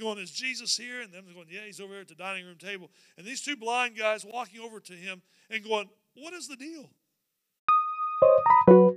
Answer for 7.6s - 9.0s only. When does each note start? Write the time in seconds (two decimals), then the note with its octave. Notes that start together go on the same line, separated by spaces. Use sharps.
7.68 D#6
8.22 C5 C#5 D#5
8.46 A#5 B5
8.68 F#3 F#4 B4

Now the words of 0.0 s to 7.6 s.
going, Is Jesus here? And them going, Yeah, he's over there at the dining room table. And these two blind guys walking over to him and going, What is the deal?